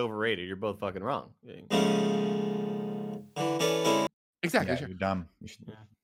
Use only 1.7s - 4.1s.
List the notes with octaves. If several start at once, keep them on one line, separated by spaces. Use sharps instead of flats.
D#2 G#2 C#3 F3 A3 C#4
D3 E3
E3 C#4 D4 A4 B4
D3 G#3 C4 C#4 E4 A4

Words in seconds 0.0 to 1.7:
overrated. You're both fucking wrong.